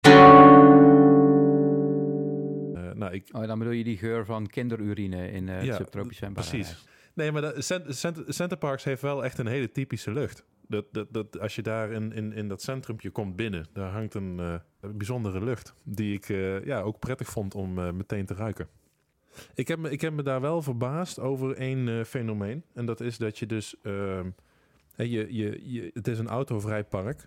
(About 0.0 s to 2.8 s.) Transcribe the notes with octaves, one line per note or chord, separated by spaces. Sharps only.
D3 F#3 G3 C#4 F4 F#4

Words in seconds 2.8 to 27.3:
nou, ik, Oh, dan bedoel je die geur van kinderurine in het Ja, subtropisch zwemparadijs. precies. Nee, maar de, Cent- Cent- Center Parks heeft wel echt een hele typische lucht. Dat, dat, dat, als je daar in, in, in dat centrumpje komt binnen, daar hangt een, eh, bijzondere lucht. Die ik eh, ja, ook prettig vond om eh, meteen te ruiken. Ik heb, me, ik heb me daar wel verbaasd over één fenomeen. En dat is dat je dus... ehm, je, je, het is een autovrij park.